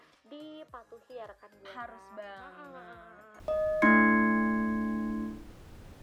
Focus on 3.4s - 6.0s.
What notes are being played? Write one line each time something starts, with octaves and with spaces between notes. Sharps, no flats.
D#5
A3 D4 E4 C6 G#6 C#7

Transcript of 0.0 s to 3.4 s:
dipatuhi ya rekan. Harus banget.